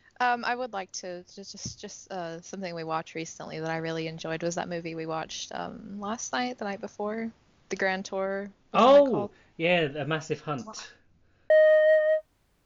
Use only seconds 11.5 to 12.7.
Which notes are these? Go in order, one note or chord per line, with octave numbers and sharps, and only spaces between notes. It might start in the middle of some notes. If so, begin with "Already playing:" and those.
Already playing: D#5